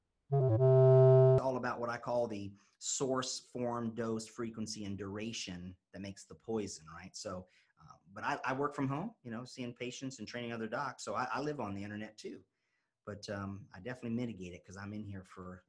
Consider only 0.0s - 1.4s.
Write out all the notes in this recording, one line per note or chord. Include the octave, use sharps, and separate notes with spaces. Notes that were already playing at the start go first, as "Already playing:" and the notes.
C#3
C3
A2
C3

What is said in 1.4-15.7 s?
all about what i call the source form dose frequency and duration that makes the poison right? So uh, but I, I, work from home you know seeing patients and training other docs. So i, I live on the internet too. But um, i definitely mitigate it because i'm in here for